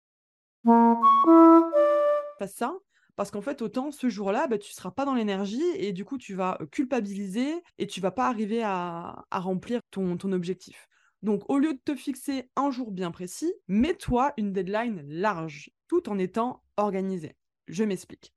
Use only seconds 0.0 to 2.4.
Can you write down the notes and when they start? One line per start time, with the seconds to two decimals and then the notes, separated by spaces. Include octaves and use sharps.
0.65 A#3
1.02 C#6
1.26 E4
1.73 D5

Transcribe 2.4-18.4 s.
fasse ça parce qu'en fait, autant ce jour-là, bah, tu ne seras pas dans l'énergie et du coup, tu vas culpabiliser et tu vas pas arriver à, remplir ton objectif. Donc, au lieu de te fixer un jour bien précis, mets-toi une deadline large, tout en étant organisé. Je m'explique.